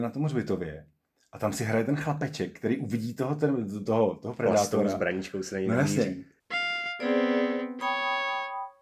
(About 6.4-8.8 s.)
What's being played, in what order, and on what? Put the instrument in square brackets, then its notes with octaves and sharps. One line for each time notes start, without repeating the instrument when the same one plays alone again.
[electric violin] F5
[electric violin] B3 C4 [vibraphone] G#4 C5 D5
[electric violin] C#5 [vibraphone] G5 B5 D#6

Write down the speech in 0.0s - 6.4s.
na tom hřbitově a tam si hraje ten chlapeček, který uvidí toho, ten, toho, toho predátora. zbraníčkou se na něj No jasně.